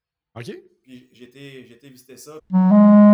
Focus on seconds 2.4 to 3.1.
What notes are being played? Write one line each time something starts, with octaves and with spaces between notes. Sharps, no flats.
F#3
G#3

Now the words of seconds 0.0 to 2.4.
OK. Puis j'ai été visiter ça.